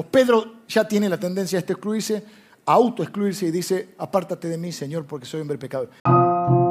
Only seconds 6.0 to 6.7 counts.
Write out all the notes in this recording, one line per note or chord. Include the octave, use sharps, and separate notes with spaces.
F3 D#6
F3